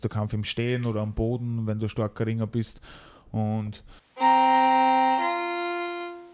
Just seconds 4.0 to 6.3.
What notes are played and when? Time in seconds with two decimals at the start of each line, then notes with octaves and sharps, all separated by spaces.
4.18 C4 A#5
5.21 F4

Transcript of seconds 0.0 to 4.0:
der Kampf im Stehen oder am Boden, wenn du starker Ringer bist. Und